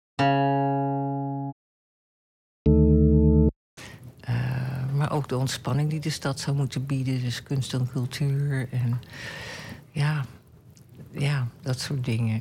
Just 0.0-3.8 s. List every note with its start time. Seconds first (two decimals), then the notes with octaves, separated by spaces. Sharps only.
0.19 C#3
2.66 D2 D#3 A3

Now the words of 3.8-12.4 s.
maar ook de ontspanning die de stad zou moeten bieden, dus kunst en cultuur. En, ja, ja, dat soort dingen.